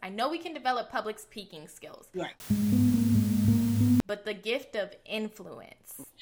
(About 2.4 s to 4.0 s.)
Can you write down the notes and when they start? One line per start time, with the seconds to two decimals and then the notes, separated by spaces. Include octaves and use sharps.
2.50 G#2 G#3
2.72 B3
2.82 G#2
2.94 A#3
3.15 G#2 G#3
3.47 G#2 A#3
3.81 B3